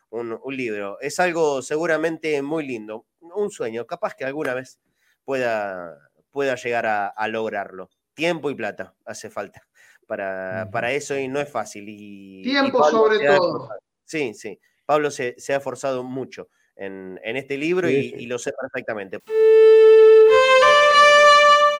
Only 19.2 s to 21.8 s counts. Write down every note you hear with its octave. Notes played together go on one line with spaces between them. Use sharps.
A4
C5
D5
D5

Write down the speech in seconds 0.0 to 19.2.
un, libro. Es algo seguramente muy lindo, un sueño. Capaz que alguna vez pueda, pueda llegar a, lograrlo. Tiempo y plata hace falta para, para, eso y no es fácil. Y, Tiempo sobre todo. Sí, sí. Pablo se, ha esforzado mucho en, este libro y, lo sé perfectamente.